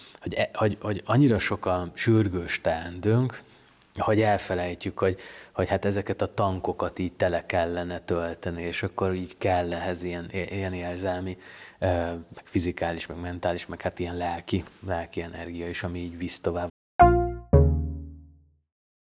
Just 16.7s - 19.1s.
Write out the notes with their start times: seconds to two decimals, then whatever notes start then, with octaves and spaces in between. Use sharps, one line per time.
16.99 A#1 F4 F5
17.53 D#2 C#3